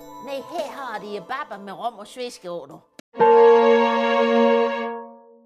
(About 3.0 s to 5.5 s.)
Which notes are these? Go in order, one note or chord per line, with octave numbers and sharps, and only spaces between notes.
A#3 A#4 C5 C#5 A5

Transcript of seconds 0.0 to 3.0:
Nej, her har de babber med rom og svæskeåter.